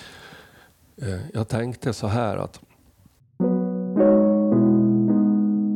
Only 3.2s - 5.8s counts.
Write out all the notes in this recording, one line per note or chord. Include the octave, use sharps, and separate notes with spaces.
F#3 B3 F#4 B4
G#3 D#4 F#4 C#5
B2 G#3 B3 E4
G#3 B3 D#4